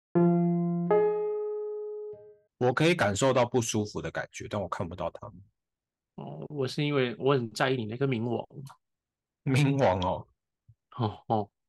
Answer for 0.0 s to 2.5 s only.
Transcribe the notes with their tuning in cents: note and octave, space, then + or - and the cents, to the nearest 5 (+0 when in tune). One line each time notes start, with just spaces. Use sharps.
F3 -20 F4 -25
G#4 +25 D#5 +0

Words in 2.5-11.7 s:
我可以感受到不舒服的感觉，但我看不到他们。哦，我是因为我很在意你那个冥王。冥王哦。哦哦，